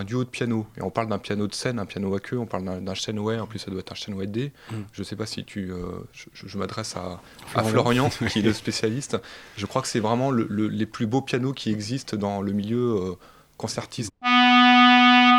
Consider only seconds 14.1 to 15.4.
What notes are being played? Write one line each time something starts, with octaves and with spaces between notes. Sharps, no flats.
B3